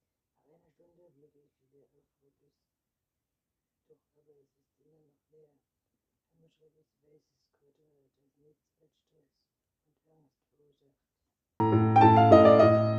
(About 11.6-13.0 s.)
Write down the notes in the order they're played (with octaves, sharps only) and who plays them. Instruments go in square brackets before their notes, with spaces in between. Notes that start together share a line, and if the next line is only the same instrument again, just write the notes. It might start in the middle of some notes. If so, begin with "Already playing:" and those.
Already playing: [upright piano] A2 A#5
A2
G5
A2 A5
F5
A2 D#5
D5
A2 D#5